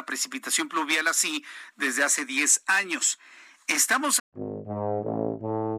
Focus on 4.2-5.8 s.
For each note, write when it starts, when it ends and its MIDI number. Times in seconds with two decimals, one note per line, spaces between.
4.35 4.60 32
4.66 4.99 44
5.02 5.33 33
5.41 5.74 45